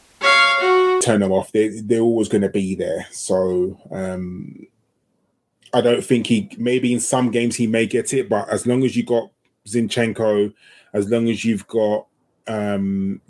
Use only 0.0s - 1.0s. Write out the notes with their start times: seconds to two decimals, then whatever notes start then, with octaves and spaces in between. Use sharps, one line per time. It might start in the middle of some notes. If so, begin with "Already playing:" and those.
0.21 C#5 F5
0.60 F#4